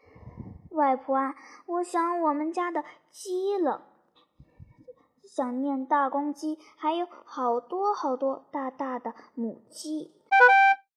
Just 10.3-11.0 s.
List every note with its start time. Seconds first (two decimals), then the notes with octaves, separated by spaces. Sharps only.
10.32 G5
10.40 B4
10.48 G5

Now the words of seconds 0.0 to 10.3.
外婆啊，我想我们家的鸡了，想念大公鸡，还有好多好多大大的母鸡。